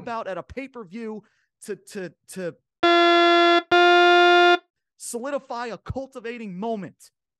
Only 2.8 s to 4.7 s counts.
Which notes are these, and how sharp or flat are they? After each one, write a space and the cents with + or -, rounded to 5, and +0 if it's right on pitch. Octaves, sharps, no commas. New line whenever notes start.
F4 -30
F4 +10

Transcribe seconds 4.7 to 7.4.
solidify a cultivating moment.